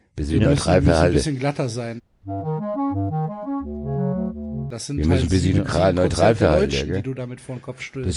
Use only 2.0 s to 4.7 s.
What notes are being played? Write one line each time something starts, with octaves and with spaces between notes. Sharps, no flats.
G2
D#3
G#3
C#4
G2
D#3
G#3
C#4
D2
C#3
F#3
D2
D2
C#3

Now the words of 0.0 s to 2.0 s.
Bisschen Wir müssen, neutral müssen ein verhalten. bisschen glatter sein.